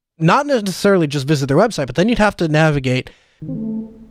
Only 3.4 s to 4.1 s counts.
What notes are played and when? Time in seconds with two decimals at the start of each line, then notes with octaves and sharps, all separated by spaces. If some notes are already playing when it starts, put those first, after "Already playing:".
3.42 D#3
3.48 C4
3.55 A3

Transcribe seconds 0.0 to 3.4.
not necessarily just visit their website, but then you'd have to navigate